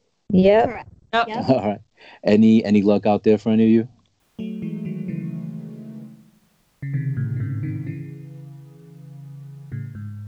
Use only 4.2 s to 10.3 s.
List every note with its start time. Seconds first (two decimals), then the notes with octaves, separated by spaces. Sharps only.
4.39 F#3 A3
4.62 E3 G#3
4.85 D#3 F#3
5.08 C#3 E3
6.82 C#3
6.94 C3 D#3
7.17 A2
7.36 C#3
7.40 G#2 C3
7.63 C3 D#3
7.86 C#3 E3
9.72 A2 C#3
9.95 G#2